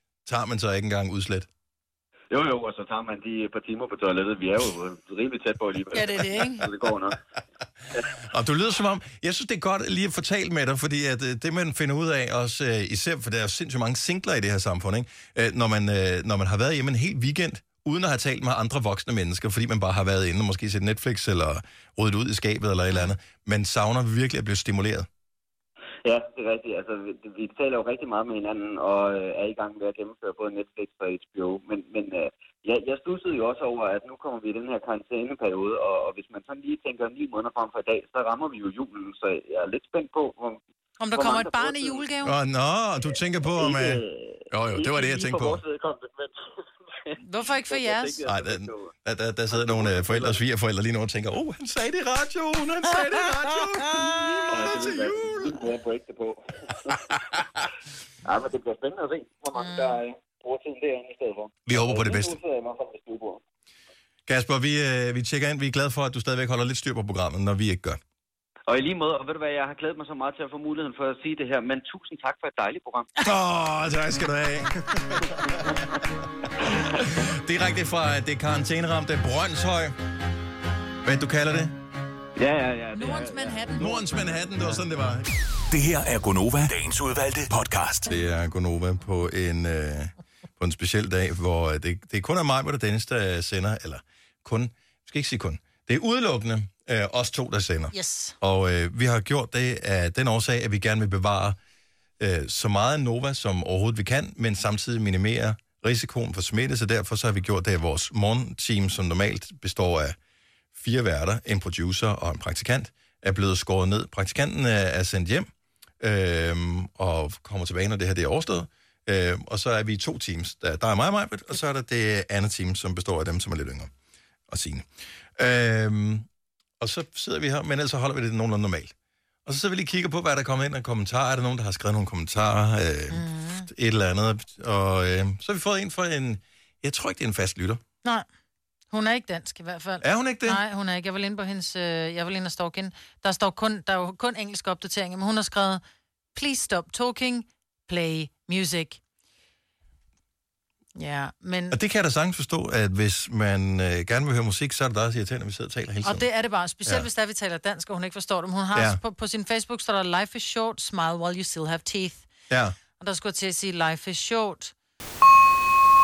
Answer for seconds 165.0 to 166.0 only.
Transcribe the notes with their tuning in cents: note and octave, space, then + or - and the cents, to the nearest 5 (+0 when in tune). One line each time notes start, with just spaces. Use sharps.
C#6 -40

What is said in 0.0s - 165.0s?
Tager man så ikke engang udslet? Jo, jo, og så tager man de et par timer på toilettet. Vi er jo rimelig tæt på alligevel. Ja, det er det, ikke? Så det går nok. Og du lyder som om, jeg synes, det er godt lige at fortælle med dig, fordi at, øh, det, man finder ud af, også øh, især, for der er sindssygt mange singler i det her samfund, ikke? Øh, når, man, når man har været hjemme en hel weekend, uden at have talt med andre voksne mennesker, fordi man bare har været inde og måske set Netflix, eller ryddet ud i skabet, eller et eller andet. Man savner virkelig at blive stimuleret. Ja, det er rigtigt. Altså, vi, vi taler jo rigtig meget med hinanden, og øh, er i gang med at gennemføre både Netflix og HBO. Men, men øh, jeg, jeg stussede jo også over, at nu kommer vi i den her karantæneperiode, og, og hvis man sådan lige tænker ni måneder frem for i dag, så rammer vi jo julen, så jeg er lidt spændt på, hvor, Om der hvor kommer et barn i julegave? Åh, nå, du tænker på, om... Øh... Jo, jo, det var det, jeg tænkte på. Hvorfor ikke for jeres? Nej, der, der, der, der sidder nogle øh, forældre og svigerforældre lige nu og tænker, åh, oh, han sagde det i radioen, han sagde det i radioen. Måde at break det på. ja, men det bliver spændende at se, hvor mange der øh, bruger tiden derinde i stedet for. Vi håber på det bedste. Kasper, vi, øh, vi tjekker ind. Vi er glade for, at du stadigvæk holder lidt styr på programmet, når vi ikke gør. Og i lige måde, og ved du hvad, jeg har glædet mig så meget til at få muligheden for at sige det her, men tusind tak for et dejligt program. Åh, oh, tak skal du have. Direkte fra det karantæneramte Brøndshøj. Hvad du kalder det? Ja, ja, ja. Nordens Manhattan. Nordens Manhattan, det var sådan, det var. Det her er Gonova, dagens udvalgte podcast. Det er Gonova på en, øh, på en speciel dag, hvor det, det kun er mig, hvor det Dennis, der sender, eller kun, jeg skal ikke sige kun, det er udelukkende øh, os to, der sender. Yes. Og øh, vi har gjort det af den årsag, at vi gerne vil bevare øh, så meget Nova som overhovedet vi kan, men samtidig minimere risikoen for smitte, så derfor så har vi gjort det, at vores morgenteam, som normalt består af fire værter, en producer og en praktikant, er blevet skåret ned. Praktikanten er, er sendt hjem, øh, og kommer tilbage, når det her det er overstået. Øh, og så er vi to teams. Der, der er mig og mig, og så er der det andet team, som består af dem, som er lidt yngre. Og sine. Øh, og så sidder vi her, men ellers så holder vi det nogenlunde normalt. Og så sidder vi lige og kigger på, hvad der kommer ind af kommentarer. Er der nogen, der har skrevet nogle kommentarer? Øh, mm. Et eller andet. Og øh, så har vi fået en for en... Jeg tror ikke, det er en fast lytter. Nej. Hun er ikke dansk i hvert fald. Er hun ikke det? Nej, hun er ikke. Jeg vil ind på hendes... Øh, jeg vil ind og stalke hende. Der, står kun, der er jo kun engelske opdateringer, men hun har skrevet, please stop talking, play music. Ja, men... Og det kan jeg da sagtens forstå, at hvis man øh, gerne vil høre musik, så er det da også irriterende, at vi sidder og taler hele tiden. Og det er det bare, specielt Ja. hvis der vi taler dansk, og hun ikke forstår dem. Hun har Ja. på, på sin Facebook, står der, life is short, smile while you still have teeth. Ja, Og der skulle til at sige, life is short,